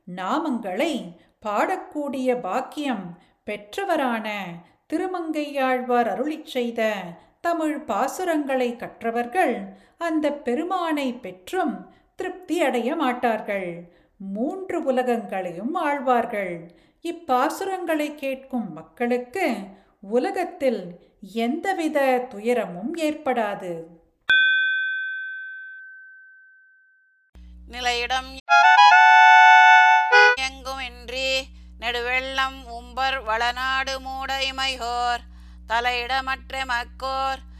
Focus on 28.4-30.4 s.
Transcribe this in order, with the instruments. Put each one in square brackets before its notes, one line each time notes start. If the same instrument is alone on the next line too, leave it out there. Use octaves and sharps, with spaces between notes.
[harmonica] F5 G#5
F#5 A5
G#5 B5
F#5 A5
G#4 B4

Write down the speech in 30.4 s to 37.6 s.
எங்குமின்றி நெடுவெள்ளம் உம்பர் வளநாடு மூடைமையோர் தலையிடமற்ற மக்கோர்